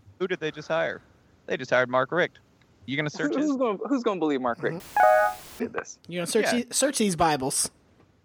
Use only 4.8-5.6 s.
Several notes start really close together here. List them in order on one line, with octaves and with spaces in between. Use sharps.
G#5 F#5 D#5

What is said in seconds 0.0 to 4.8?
who did they just hire? They just hired Mark Richt. You gonna search Who's going who's going to believe Mark Richt Mhm.